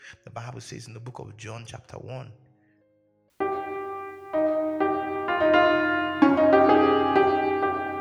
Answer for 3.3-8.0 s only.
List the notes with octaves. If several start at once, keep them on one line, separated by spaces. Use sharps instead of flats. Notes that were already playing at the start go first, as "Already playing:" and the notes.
G4
D#4
G4
F4
D#4
F4
C#4
D#4
G4
G#4
G4
G4